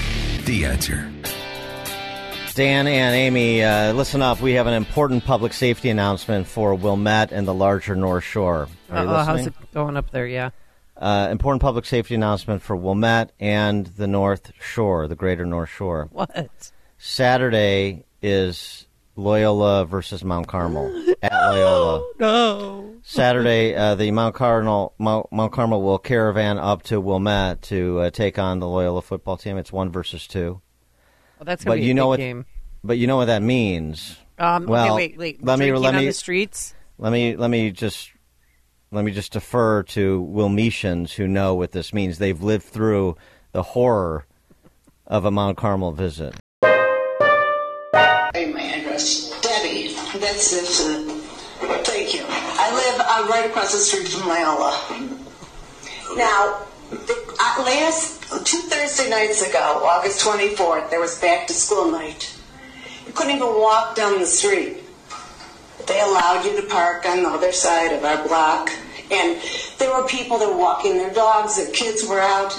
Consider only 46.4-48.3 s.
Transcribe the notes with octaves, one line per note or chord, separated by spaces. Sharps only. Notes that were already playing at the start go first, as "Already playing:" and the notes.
C5 D#5
D5
D#5 F#5 A#5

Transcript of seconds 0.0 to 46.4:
The Answer. Dan and Amy, uh, listen up. We have an important public safety announcement for Wilmette and the larger North Shore. Uh-oh, how's it going up there? Yeah. Uh, important public safety announcement for Wilmette and the North Shore, the greater North Shore. What? Saturday is Loyola versus Mount Carmel at Loyola. No. Saturday, uh, the Mount Carmel Mount, Mount Carmel will caravan up to Wilmette to uh, take on the Loyola football team. It's one versus two. Well, that's gonna But be you a know big what? game. But you know what that means. Um, well, okay, wait, wait. let me let on me the streets. let me let me just let me just defer to Wilmetians who know what this means. They've lived through the horror of a Mount Carmel visit.